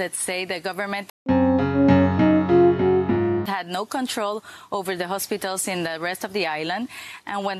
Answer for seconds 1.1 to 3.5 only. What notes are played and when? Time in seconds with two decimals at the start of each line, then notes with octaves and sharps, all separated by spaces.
1.28 F#2 C4
1.59 C#3
1.74 C#4
1.89 F#2
2.19 F#2 D#4
2.49 C#3 F4
2.79 F#2 F#4
3.09 G#2 F4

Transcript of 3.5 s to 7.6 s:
had no control over the hospitals in the rest of the island, and when